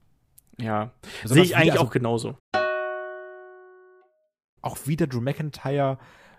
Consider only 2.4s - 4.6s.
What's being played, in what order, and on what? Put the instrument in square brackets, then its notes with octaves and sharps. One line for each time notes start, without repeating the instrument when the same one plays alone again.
[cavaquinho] F#4 [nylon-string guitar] D#5